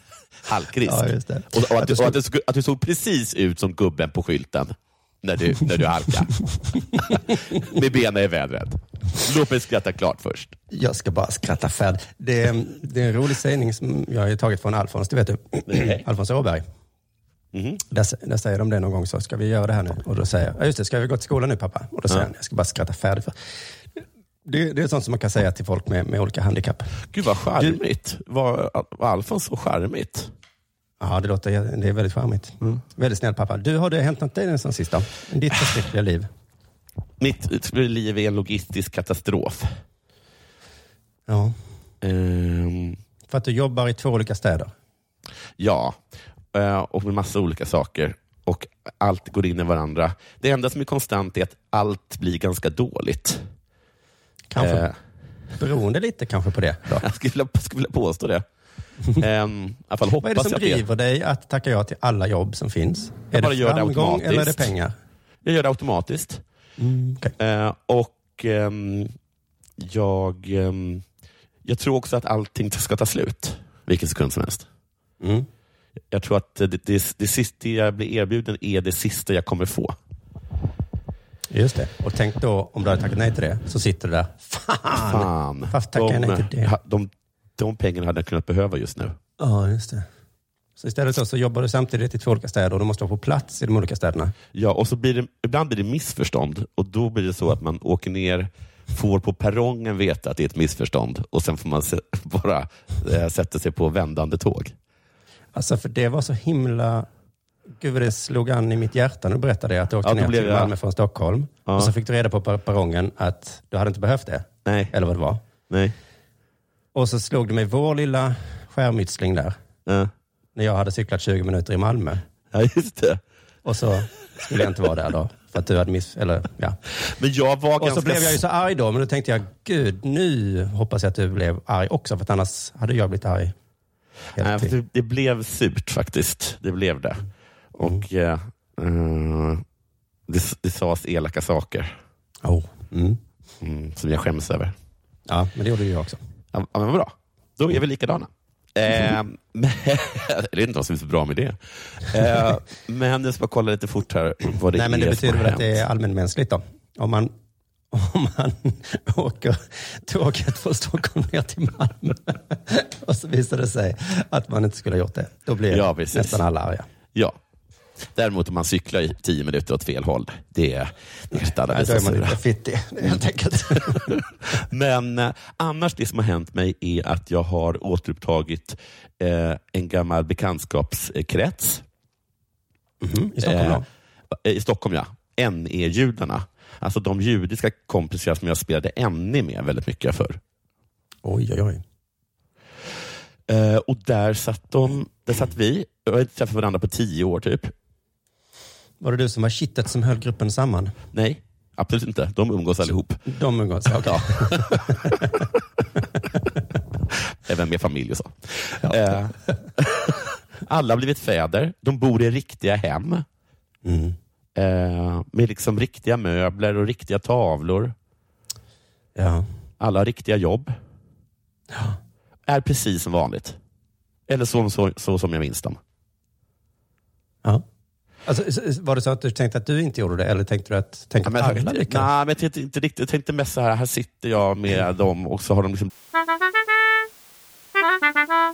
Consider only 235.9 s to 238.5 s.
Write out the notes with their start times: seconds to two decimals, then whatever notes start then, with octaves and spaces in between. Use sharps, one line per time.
236.15 E4
236.28 E4
236.41 F#4
236.55 A4
236.68 A4
237.75 G4
237.82 E4
237.89 F#4
238.02 D4
238.16 D4
238.30 E4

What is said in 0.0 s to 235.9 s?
Halkrisk. Ja. Och, och, Att att, du och att, du, att du såg precis ut som gubben på skylten när du, när du halkade. Med benen i vädret. Låt mig skratta klart först. Jag ska bara skratta färdigt. Det, är- det är en rolig sägning som jag har tagit från Alfons, det vet du. Alfons Åberg. Mhm. Där, där säger de det någon gång, så ska vi göra det här nu? Och då säger jag, ja just det, ska vi gå till skolan nu pappa? Och då säger Ja. han, jag ska bara skratta färdigt. För. Det, det är sånt som man kan säga till folk med, med olika handikapp. Gud vad charmigt. Var, var Alfons så charmigt? Ja, det låter det är väldigt charmigt. Väldigt snäll pappa. Du, har det hänt något dig den som sista? I ditt förskräckliga liv? Mitt liv är en logistisk katastrof. Ja. Ehm, För att du jobbar i två olika städer? ja, eh, och med massa olika saker. Och allt går in i varandra. Det enda som är konstant är att allt blir ganska dåligt. Kanske. Eh, Beroende lite kanske på det. Då. jag skulle vilja påstå det. Ehm, I alla fall hoppas Vad är det som driver dig att tacka ja till alla jobb som finns? Jag är bara det gör det automatiskt. eller är det pengar? Jag gör det automatiskt. Mm, okej. Eh, och ehm, jag, ehm, jag tror också att allting ska ta slut vilken sekund som helst. Mm. Jag tror att det, det, det sista jag blir erbjuden är det sista jag kommer få. Just det. Och tänk då, om du hade tackat nej till det, så sitter du där. Fan! Fan. Varför tackar jag nej till det? de, de pengarna hade jag kunnat behöva just nu. Ja, just det. Så istället så, så jobbar du samtidigt i två olika städer och du måste vara på plats i de olika städerna. Ja, och så blir det, ibland blir det missförstånd och då blir det så att man åker ner, får på perrongen veta att det är ett missförstånd och sen får man se, bara eh, sätta sig på vändande tåg. Alltså för det var så himla... Gud vad det slog an i mitt hjärta när du berättade det, att du åkte Ja, ner till jag- Malmö från Stockholm. Ja. Och så fick du reda på per- perrongen att du hade inte behövt det. Nej. Eller vad det var. Nej. Och så slog det mig vår lilla skärmytsling där. Ja. När jag hade cyklat 20 minuter i Malmö. Ja, just det. Och så skulle jag inte vara där då. För att du hade miss... Eller, ja. Men jag var Och ganska... så blev jag ju så arg då, men då tänkte jag, gud, nu hoppas jag att du blev arg också, för att annars hade jag blivit arg. Nej, för det, det blev surt faktiskt. Det blev det. Och Mm. eh, det, det sades elaka saker Oh. Mm. mm, som jag skäms över. Ja, men det gjorde ju jag också. Ja, men bra. Då är vi likadana. Eh, men, jag vet inte vad som är så bra med det. Eh, men jag ska bara kolla lite fort här vad det Nej, men är det som betyder väl att det är allmänmänskligt då. Om man, om man åker tåget från Stockholm ner till Malmö och så visar det sig att man inte skulle ha gjort det. Då blir Ja, precis. nästan alla arga. Ja. Däremot om man cyklar i tio minuter åt fel håll, det är inte alla Nej, då är man lite fittig, helt enkelt. Men eh, annars, det som har hänt mig är att jag har återupptagit eh, en gammal bekantskapskrets. Mhm, I Stockholm då? Eh, I Stockholm, ja. NE-judarna. Alltså de judiska kompisar som jag spelade NE med väldigt mycket förr. Oj, oj, oj. Eh, och där satt, de, där satt vi. Jag har inte träffat varandra på tio år typ. Var det du som var kittet som höll gruppen samman? Nej, absolut inte. De umgås allihop. De umgås, okej. Även med familj och så. Eh, alla har blivit fäder. De bor i riktiga hem. Mm. Eh, med liksom riktiga möbler och riktiga tavlor. Ja. Alla har riktiga jobb. är precis som vanligt. Eller så, så, så som jag minns dem. Ja. Alltså, var det så att du tänkte att du inte gjorde det, eller tänkte du att, tänkte Ja, att alla nej, lyckades? men jag tänkte inte riktigt. Jag tänkte mest så här, här sitter jag med dem och så har de liksom